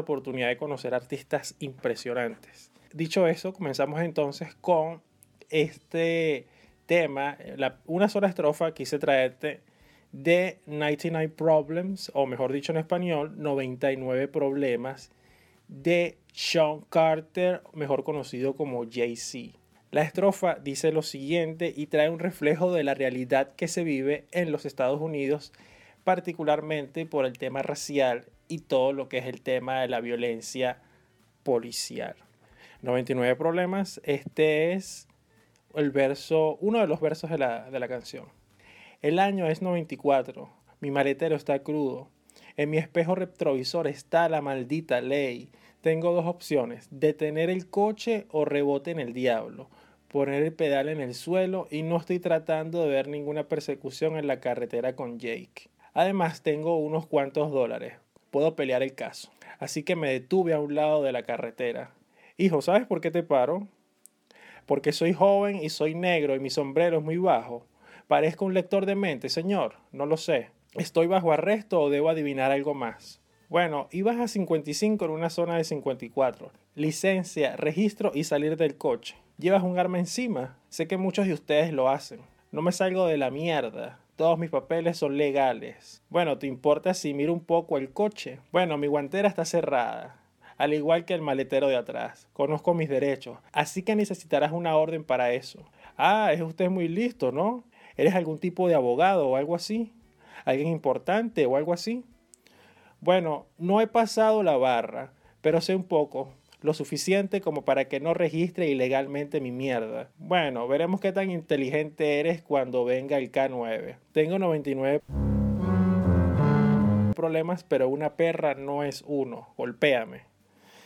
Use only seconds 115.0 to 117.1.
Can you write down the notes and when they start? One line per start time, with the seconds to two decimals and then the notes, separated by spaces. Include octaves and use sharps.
115.10 C#2 G#2
115.59 G2 F#3
116.03 F2 A2
116.35 D3 G#3
116.80 G#2